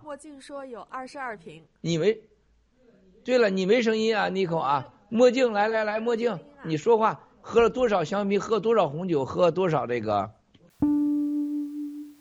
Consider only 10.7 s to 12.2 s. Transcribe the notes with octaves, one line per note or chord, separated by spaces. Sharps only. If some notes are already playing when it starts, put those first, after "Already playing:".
D4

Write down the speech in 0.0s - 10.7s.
墨镜说有二十二瓶。你没？对了，你没声音啊，妮可啊！墨镜，来来来，墨镜，你说话。喝了多少香槟？喝多少红酒？喝多少这个？